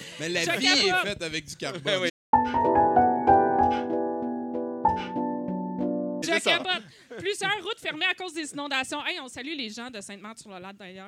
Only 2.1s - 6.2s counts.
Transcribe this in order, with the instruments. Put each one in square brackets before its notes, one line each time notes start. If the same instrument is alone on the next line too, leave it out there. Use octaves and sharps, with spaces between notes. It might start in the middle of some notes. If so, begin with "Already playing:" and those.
[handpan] B3 [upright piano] A5
[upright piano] A#5
[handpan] E4 G4 B4 D5
[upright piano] G#5
[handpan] B3 [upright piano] F#5
[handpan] E4 G4 B4 D5 [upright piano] G5
[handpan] B3 [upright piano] G#5
[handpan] E4 G4 B4 D5
B3
E4 G4 B4 D5
[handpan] F#3 [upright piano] A5
[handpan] B3 D4 F4
F#3
B3 D4 F4